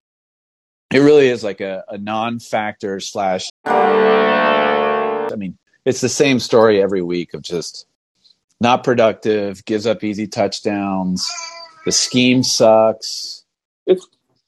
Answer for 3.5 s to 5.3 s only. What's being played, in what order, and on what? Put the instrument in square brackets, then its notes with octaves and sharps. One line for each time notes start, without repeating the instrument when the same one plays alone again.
[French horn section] D2 A3 [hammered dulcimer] D3 G3 A#3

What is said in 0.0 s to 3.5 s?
It really is like a, a non-factor slash.